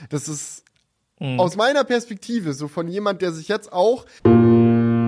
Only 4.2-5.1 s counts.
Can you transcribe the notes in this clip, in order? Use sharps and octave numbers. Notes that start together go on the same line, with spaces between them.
A#2